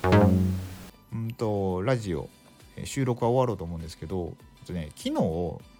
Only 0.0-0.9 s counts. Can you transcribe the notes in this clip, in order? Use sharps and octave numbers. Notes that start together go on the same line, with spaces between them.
F#2
G#2
F#2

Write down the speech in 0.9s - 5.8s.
うんとラジオ 収録は終わろうと思うんですけどとね、昨日1